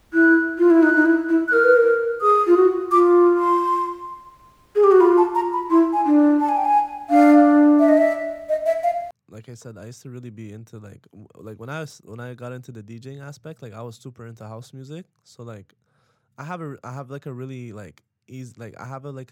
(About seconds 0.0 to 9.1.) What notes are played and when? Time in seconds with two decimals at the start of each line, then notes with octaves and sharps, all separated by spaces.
0.13 E4 F#6
0.58 F4
0.70 E4
0.82 D#4 F#6
0.96 D#4
1.06 E4
1.29 E4
1.48 F#6
1.52 A#4 F6
1.64 B4
1.77 A#4
2.21 G#4 D#6
2.47 F4
2.56 F#4
2.91 F4 D6
3.38 C6
4.75 G#4
4.84 G4
4.91 F#4
5.00 F4 B5
5.17 A5
5.35 A#5
5.53 B5
5.70 E4 C6
5.93 G#5
6.06 D4
6.40 A5
6.49 G#5
6.57 G5
6.65 G#5
7.10 D4 F5
7.79 E5
7.89 D#5
7.97 E5
8.49 D#5
8.66 E5
8.83 F5